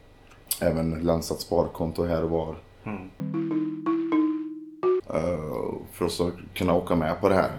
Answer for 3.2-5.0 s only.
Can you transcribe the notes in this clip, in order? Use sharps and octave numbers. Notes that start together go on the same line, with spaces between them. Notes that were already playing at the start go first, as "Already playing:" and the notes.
Already playing: D#3 G3 C4
E4
D#4
E4
D#4
F#4